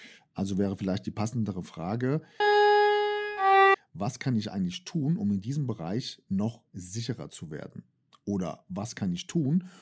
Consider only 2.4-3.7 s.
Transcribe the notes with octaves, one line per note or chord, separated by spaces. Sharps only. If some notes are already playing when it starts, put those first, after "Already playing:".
Already playing: G#4
G4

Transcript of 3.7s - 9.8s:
was kann ich eigentlich tun, um in diesem Bereich noch sicherer zu werden? Oder was kann ich tun,